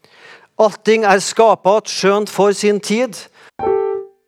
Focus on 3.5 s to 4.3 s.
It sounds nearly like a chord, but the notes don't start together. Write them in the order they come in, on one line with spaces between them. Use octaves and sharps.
G5 A4 G4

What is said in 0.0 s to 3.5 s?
Allting er skapa skjønt for sin tid,